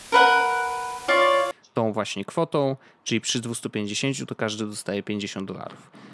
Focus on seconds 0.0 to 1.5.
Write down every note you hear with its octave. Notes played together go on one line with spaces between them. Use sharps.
A#4 B4 F#5
F4 C#5 D5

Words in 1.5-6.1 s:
tą właśnie kwotą, czyli przy 250 to każdy dostaje 50 dolarów.